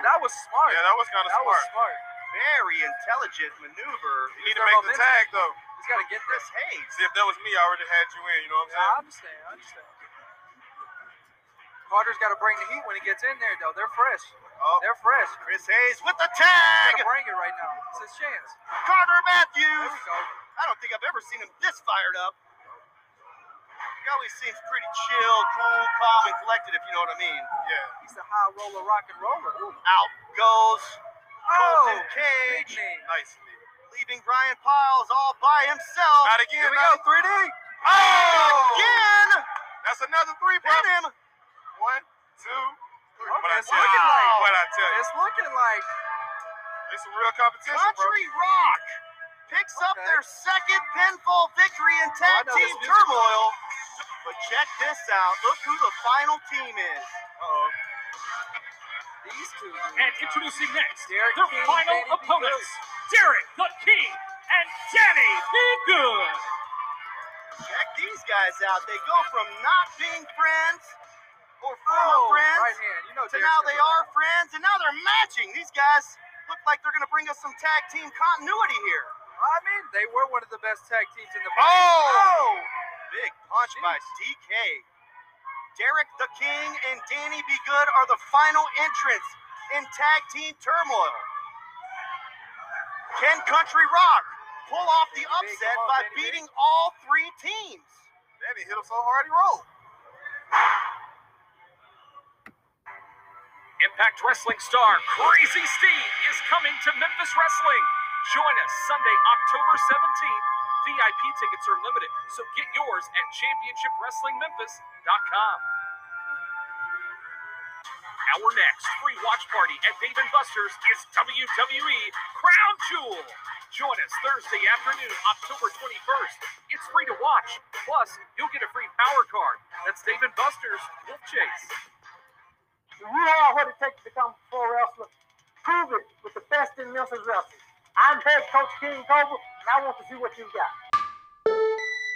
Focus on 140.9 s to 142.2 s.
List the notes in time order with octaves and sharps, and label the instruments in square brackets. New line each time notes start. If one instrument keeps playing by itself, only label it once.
[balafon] D6
[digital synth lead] A4
B6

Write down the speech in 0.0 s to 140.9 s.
oh, that was smart. Yeah, that was kind of That was smart. smart. Very intelligent maneuver. You need to make the tag though. He's got to get this. Hayes. See if that was me, I already had you in. You know what I'm Yeah, I I'm understand. I understand. Carter's got to bring the heat when he gets in there, though. They're fresh. Oh, They're fresh. Chris Hayes with the tag. got bring it right now. It's his chance. Carter There Matthews. we go. I don't think I've ever seen him this fired up. He always seems pretty chill, cool, calm, and collected, if you know what I mean. Yeah. He's the high roller, rock and roller. Ooh. Out goes Colton Oh, Cage. Nice. leaving Ryan Piles all by himself. Not again. Here we not go, 3D. Oh! Again! That's another three, bro. Hit him! One, two, three. Okay, What I it's tell you? looking like- What I tell you? It's looking like It's some real competition, bro. Country Rock picks up their second pinfall victory in tag know team turmoil. But check this out. Look who the final team is. Uh-oh. these two. And introducing next, Derek their King, final Danny opponents, Derek the King and Danny B. Good. Check these guys out. They go from not being friends or former Oh, friends right hand. You know Derek's now they are friends and now they're matching. These guys look like they're going to bring us some tag team continuity here. I mean, they were one of the best tag teams in the Oh! Big punch by DK. Derek the King and Danny Be Good are the final entrants in tag team turmoil. Can Country Rock pull off the upset by beating all three teams? Danny hit him so hard he rolled. Impact Wrestling star Crazy Steve is coming to Memphis Wrestling. Join us Sunday, October 17th. VIP tickets are limited, so get yours at championshipwrestlingmemphis.com. Our next free watch party at Dave and Buster's is WWE Crown Jewel. Join us Thursday afternoon, October 21st. It's free to watch. Plus, you'll get a free power card. That's Dave and Buster's Wolfchase. You are what it takes to become a pro wrestler. Prove it with the best in Memphis wrestling. I'm head coach King Cobra, and I want to see what you got.